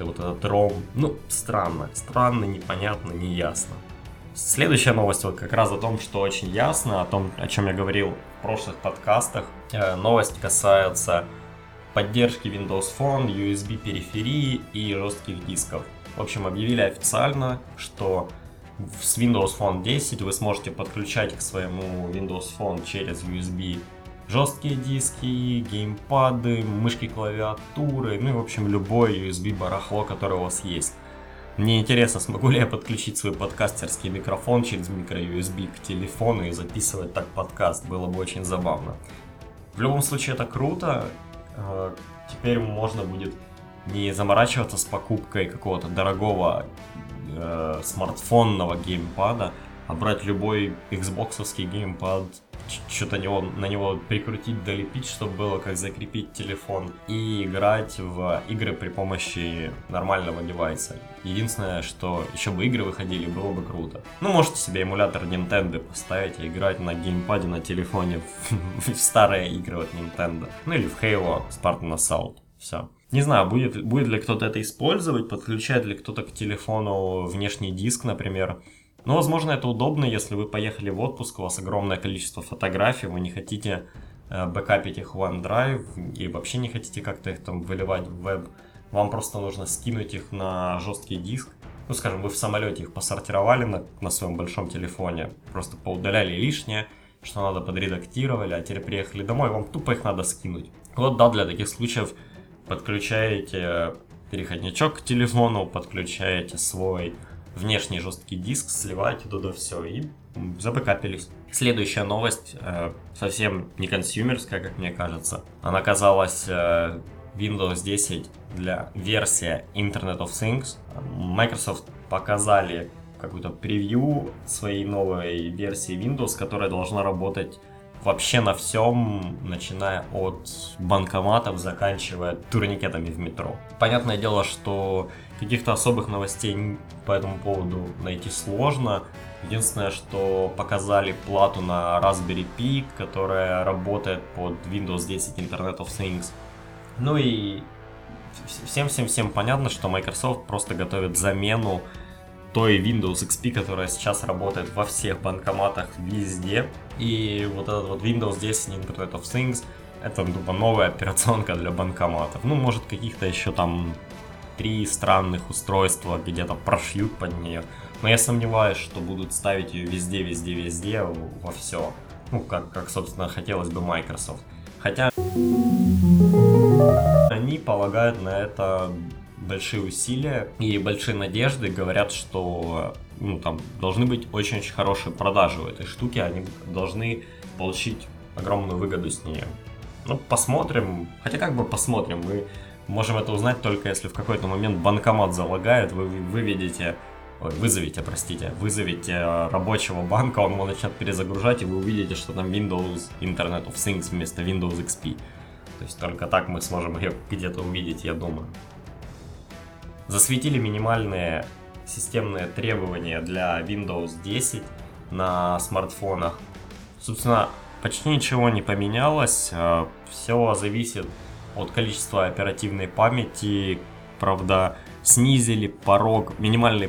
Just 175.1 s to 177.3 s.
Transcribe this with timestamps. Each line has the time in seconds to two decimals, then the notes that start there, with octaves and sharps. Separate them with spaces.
175.18 F#2 F#4
175.36 B3 F4
175.52 A#3 F#4
175.70 F#3
175.86 F2
176.03 F3
176.20 G#3 G#4
176.33 G#4
176.37 A#2 A#4
176.54 B3 A#4
176.63 G#4
176.71 D3 F#4
176.80 D5
176.89 D#2 D#5
176.97 F5
177.06 D#3 D#5
177.14 D5